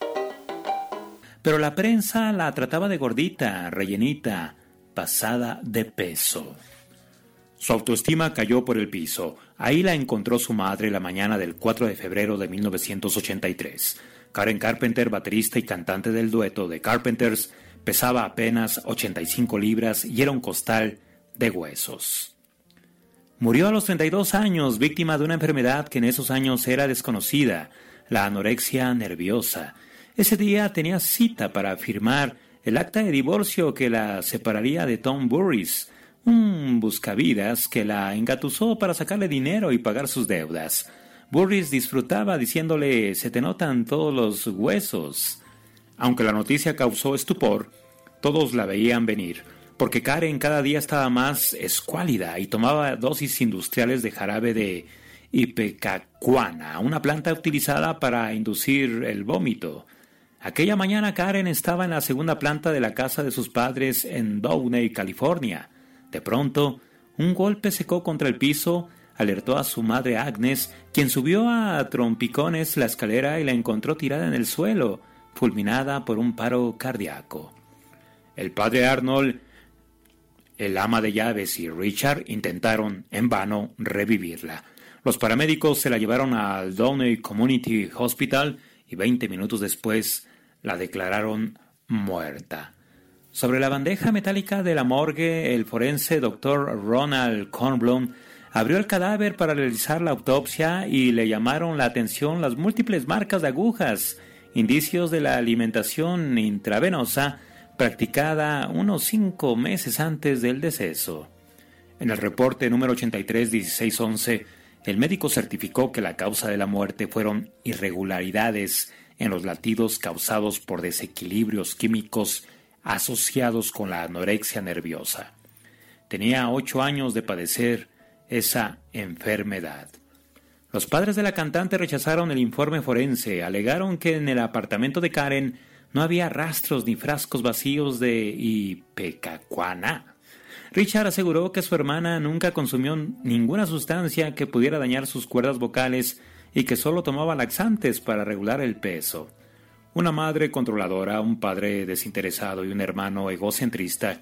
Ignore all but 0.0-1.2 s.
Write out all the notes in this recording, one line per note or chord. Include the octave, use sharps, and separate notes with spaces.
D#4 A#4 D5
C4 G4 D#5
C#4
E3 G4
D#3 D#4 G5
D#3 G#3 E4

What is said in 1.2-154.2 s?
pero la prensa la trataba de gordita, rellenita, pasada de peso. Su autoestima cayó por el piso. Ahí la encontró su madre la mañana del 4 de febrero de 1983. Karen Carpenter, baterista y cantante del dueto de Carpenters, pesaba apenas 85 libras y era un costal de huesos. Murió a los 32 años, víctima de una enfermedad que en esos años era desconocida, la anorexia nerviosa. Ese día tenía cita para firmar el acta de divorcio que la separaría de Tom Burris, un buscavidas que la engatusó para sacarle dinero y pagar sus deudas. Burris disfrutaba diciéndole se te notan todos los huesos. Aunque la noticia causó estupor, todos la veían venir, porque Karen cada día estaba más escuálida y tomaba dosis industriales de jarabe de ipecacuana, una planta utilizada para inducir el vómito. Aquella mañana Karen estaba en la segunda planta de la casa de sus padres en Downey, California. De pronto, un golpe secó contra el piso, alertó a su madre Agnes, quien subió a trompicones la escalera y la encontró tirada en el suelo, fulminada por un paro cardíaco. El padre Arnold, el ama de llaves y Richard intentaron en vano revivirla. Los paramédicos se la llevaron al Downey Community Hospital y 20 minutos después la declararon muerta. Sobre la bandeja metálica de la morgue, el forense Dr. Ronald Kornblum abrió el cadáver para realizar la autopsia y le llamaron la atención las múltiples marcas de agujas, indicios de la alimentación intravenosa practicada unos cinco meses antes del deceso. En el reporte número 83-1611, el médico certificó que la causa de la muerte fueron irregularidades en los latidos causados por desequilibrios químicos asociados con la anorexia nerviosa. Tenía ocho años de padecer esa enfermedad. Los padres de la cantante rechazaron el informe forense, alegaron que en el apartamento de Karen no había rastros ni frascos vacíos de ipecacuana. Richard aseguró que su hermana nunca consumió ninguna sustancia que pudiera dañar sus cuerdas vocales y que solo tomaba laxantes para regular el peso. Una madre controladora, un padre desinteresado y un hermano egocentrista